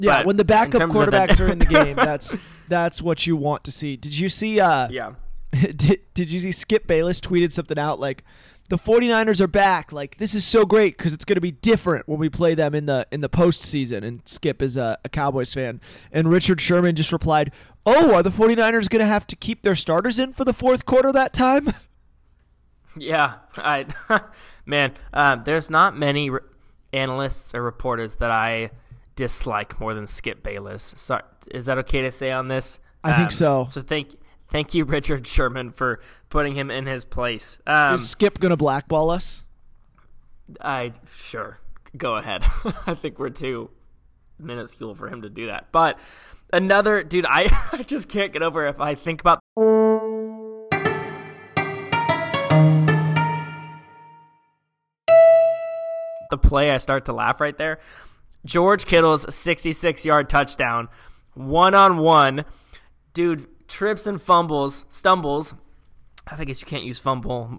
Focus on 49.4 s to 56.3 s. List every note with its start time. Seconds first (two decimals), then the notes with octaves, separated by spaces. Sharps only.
49.58 A3
50.72 G4
50.85 A4
51.57 G4
51.92 A#4
52.09 E4
52.34 C#5
52.50 D#3
52.88 A4
53.16 A#4
55.08 E5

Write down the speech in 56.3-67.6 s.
the play, I start to laugh right there. George Kittle's 66 yard touchdown, one on one. Dude trips and fumbles, stumbles. I guess you can't use fumble